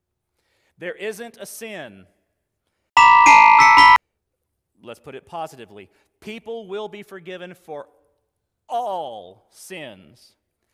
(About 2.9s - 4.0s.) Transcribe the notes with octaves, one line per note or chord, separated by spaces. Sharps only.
A#5 B5 D6 B6 E7
A5 A#5 C7 D7 D#7
E6 B6 C#7
B5 B6 G7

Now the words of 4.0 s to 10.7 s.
Let's put it positively. People will be forgiven for all sins